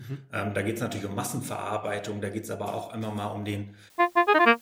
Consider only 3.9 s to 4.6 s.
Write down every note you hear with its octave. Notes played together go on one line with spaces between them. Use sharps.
F4
F4
G#4
D#4
F4
A#3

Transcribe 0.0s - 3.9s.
Mhm. Ähm, da geht es natürlich um Massenverarbeitung, da geht es aber auch immer mal um den,